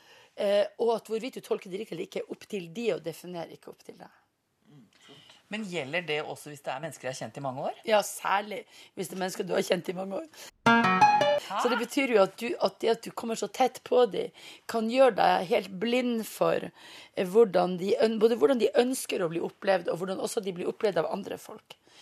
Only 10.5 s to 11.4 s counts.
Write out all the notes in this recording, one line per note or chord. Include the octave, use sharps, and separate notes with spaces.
A#3
F#3
G#5
D5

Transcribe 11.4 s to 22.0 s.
Så det betyr jo at, du, at det at du kommer så tett på dem, kan gjøre deg helt blind for eh, hvordan de, både hvordan de ønsker å bli opplevd, og hvordan også de blir opplevd av andre folk.